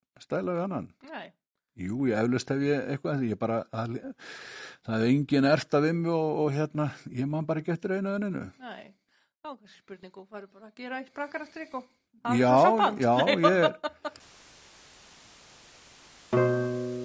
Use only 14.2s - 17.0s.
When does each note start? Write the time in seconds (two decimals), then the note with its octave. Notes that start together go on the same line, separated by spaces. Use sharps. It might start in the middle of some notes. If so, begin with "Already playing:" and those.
16.33 B2 C5